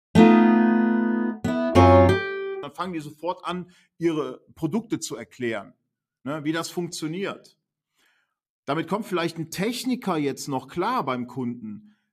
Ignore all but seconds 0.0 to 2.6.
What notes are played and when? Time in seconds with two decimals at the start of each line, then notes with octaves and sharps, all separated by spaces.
0.15 A3 B3 D#4 F4
1.44 B3 E4
1.75 F#2 F#3 C4 F4 C#5 G#5
2.09 G4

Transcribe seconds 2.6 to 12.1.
dann fangen die sofort an, ihre Produkte zu erklären, ne, wie das funktioniert. Damit kommt vielleicht ein Techniker jetzt noch klar beim Kunden,